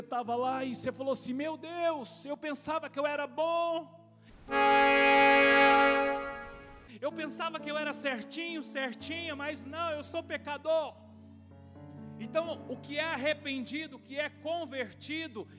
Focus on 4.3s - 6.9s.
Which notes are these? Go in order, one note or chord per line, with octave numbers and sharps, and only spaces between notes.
A#3 C#4 G#4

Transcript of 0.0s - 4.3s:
estava lá e você falou assim: Meu Deus, eu pensava que eu era bom,